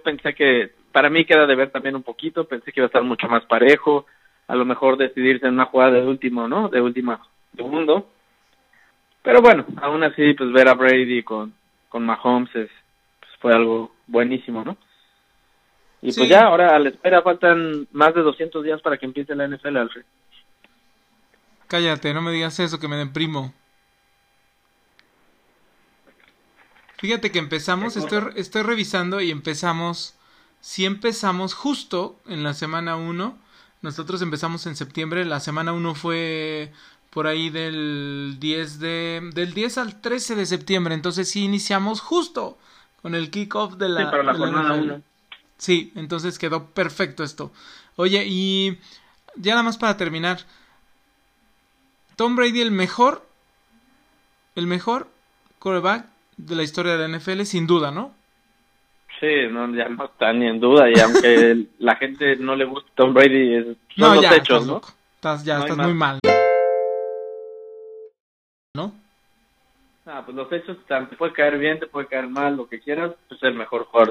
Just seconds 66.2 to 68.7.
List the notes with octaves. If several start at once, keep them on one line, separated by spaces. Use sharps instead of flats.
A4 C5 F5